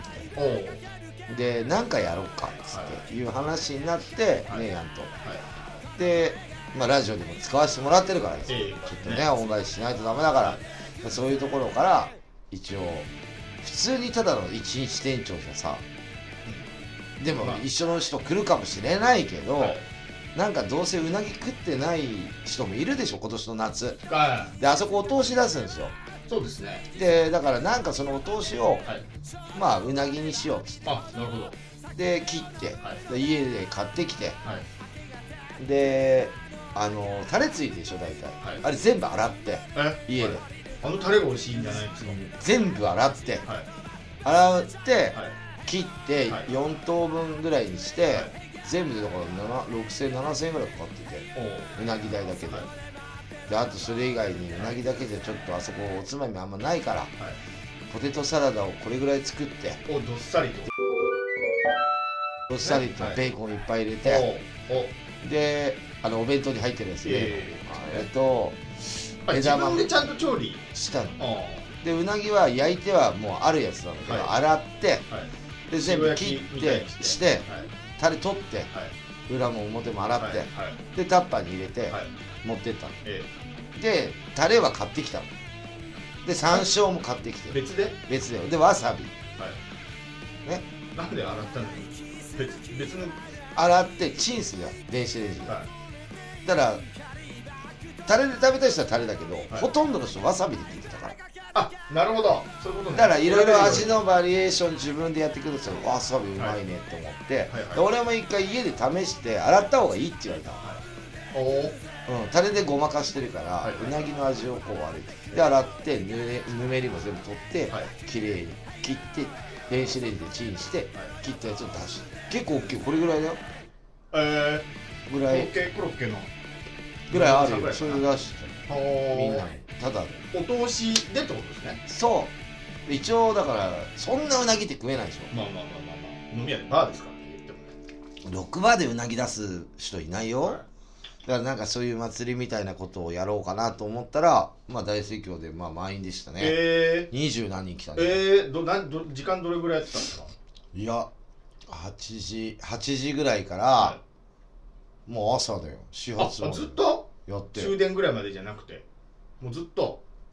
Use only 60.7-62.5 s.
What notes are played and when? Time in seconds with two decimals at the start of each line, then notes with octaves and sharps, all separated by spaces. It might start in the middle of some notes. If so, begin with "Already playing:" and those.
Already playing: D6
60.78 G4 B4
60.89 F#4 A#4
61.00 G4 B4
61.11 F#6
61.27 B6
61.35 B4 C#7
61.43 A#4 C#5 D7
61.51 C#7
61.59 A#6
61.65 D5 F#5 G6
61.75 E6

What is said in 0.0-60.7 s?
と思って。で何かやろうかっつってい。う話になって、はい。ねえやんと。はい。で、まあ、ラジオでも使わせてもらってるからですよ、ええ。ちょっとね恩返ししないとダメだから、そういうところから一応普通にただの一日店長じゃさでもまあ。一緒の人来るかもしれないけど、はい。なんかどうせうなぎ食ってない人もいるでしょ今年の夏。はであそこお通し出すんですよ。いそうですね。でだからなんかそのお通しをはい。まあうなぎにしようっつっあなるほど。てで切って、はい。で家で買ってきて。はい。であのタレついてるでしょ大体、はい。あれ全部洗ってえ？家で。はい。あのタレが美味しいんじゃないですか？全部洗ってはい。洗ってはい。切ってはい。4等分ぐらいにして、はい。全部でだから 7 6000 7000円ぐらいかかってて。おう。なぎ代だけで、はい。であとそれ以外にうなぎだけじゃちょっとあそこおつまみあんまないからはい。ポテトサラダをこれぐらい作っておどっさりと。